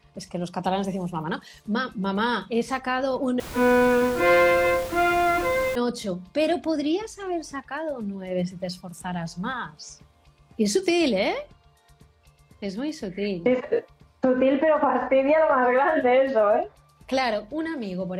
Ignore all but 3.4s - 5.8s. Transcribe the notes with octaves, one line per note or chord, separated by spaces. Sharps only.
B3
F4 C5
F4 F5
C5